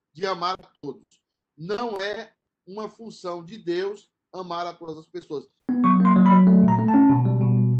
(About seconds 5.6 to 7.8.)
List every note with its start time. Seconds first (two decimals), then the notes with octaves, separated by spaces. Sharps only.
5.69 B3
5.84 F#3 C#6
6.00 A#3 C6
6.16 F#3
6.26 B5
6.31 F#3
6.47 A3
6.63 A#2
6.68 A#5
6.79 A3
6.88 A5
6.94 C#4
7.09 B2
7.25 G3
7.41 B2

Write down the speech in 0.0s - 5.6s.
de amar a todos. Não é uma função de Deus amar a todas as pessoas.